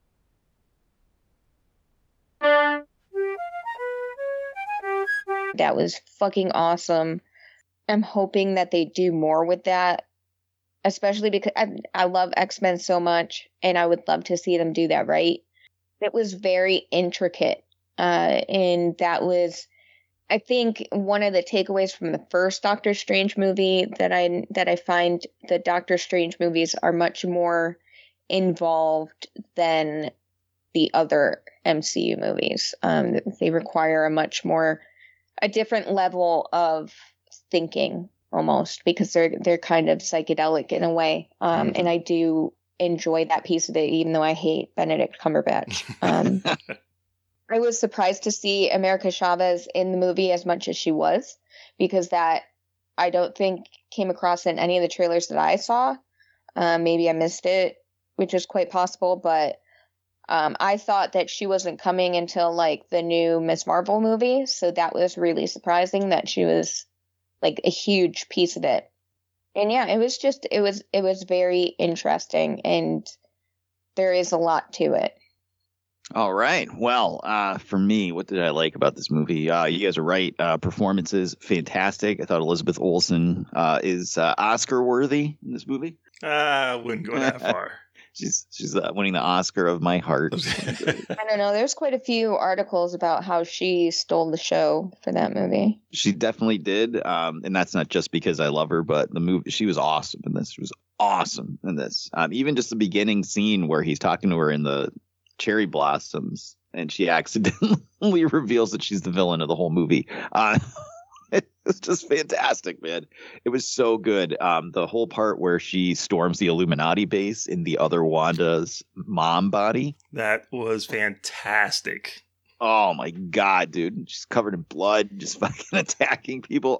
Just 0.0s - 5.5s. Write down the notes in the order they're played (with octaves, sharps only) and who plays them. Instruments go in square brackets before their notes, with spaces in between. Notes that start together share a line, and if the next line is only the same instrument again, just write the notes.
[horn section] D4
[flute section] G4
F5
F5
A#5
B4
C#5
G5
G#5
G4
G#6
G4